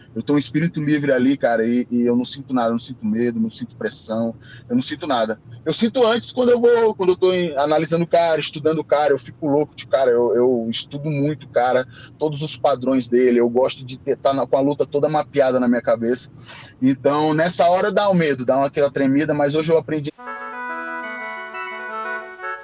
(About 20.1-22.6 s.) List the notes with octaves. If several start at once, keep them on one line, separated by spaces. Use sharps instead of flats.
B3
A4 C#5
B3
A4
B3 B4
E4
B4
B3
A3 F#5 B5
A3
F#4
F#4 B5 E6
A3 F#5 B5
B4
A3 A4
F#4 B4
F#4
F#4 A4 C#5